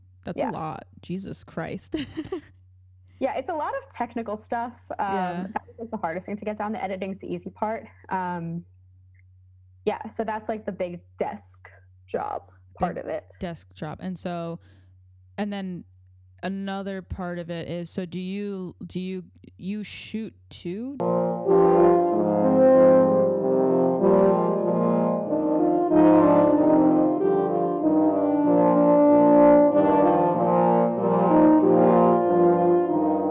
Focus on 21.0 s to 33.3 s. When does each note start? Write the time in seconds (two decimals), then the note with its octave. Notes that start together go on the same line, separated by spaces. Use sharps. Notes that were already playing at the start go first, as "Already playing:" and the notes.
Already playing: A#2 F3
21.47 G2 F3 G4
21.78 F4
22.10 G#2 F3
22.42 C4
22.73 G#2 F3
23.05 G3
23.37 F2 C3 D#3
23.69 F3
24.00 A#2 F3 G3
24.32 G#3
24.64 A#2 F3
25.27 F2 D#3 D4
25.59 F4
25.90 G#2 F3 D#4
26.22 D4
26.54 F2 C3 D#3 D#4
26.86 F4
27.17 G2 D3 F3 G4
27.49 F4
27.81 G2 D#3 D#4
28.12 D4
28.45 A#2 F3
28.76 D4
29.08 A#2 F3
29.71 G2 D#3 D4
30.02 F3
30.35 A#2 F3
30.98 A#2 F3 G3
31.30 D#4
31.61 A#2 F3 G4
31.93 F4
32.25 G2 F3
32.89 G2 D#3 D#4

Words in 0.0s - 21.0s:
That's Yeah. a lot. Jesus Christ. Yeah, it's a lot of technical stuff. Um, Yeah. That was like, the hardest thing to get down. The editing's the easy part. Um, yeah, so that's like the big desk job part of it. Desk job. And so and then another part of it is so do you do you you shoot too?